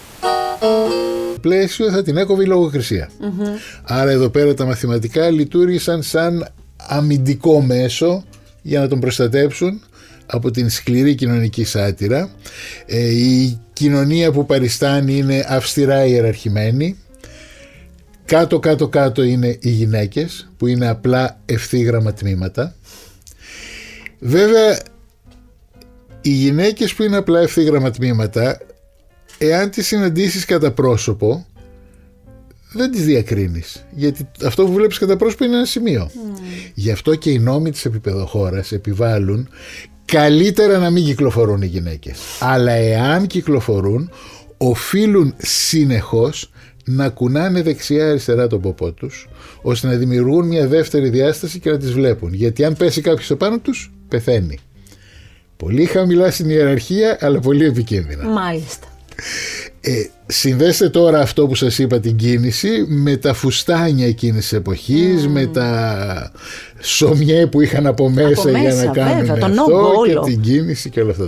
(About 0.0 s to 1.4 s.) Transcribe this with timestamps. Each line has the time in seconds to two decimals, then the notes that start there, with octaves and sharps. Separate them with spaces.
0.23 F#4 A#4 D#5 G5
0.62 A3 A#3
0.86 A#2 C5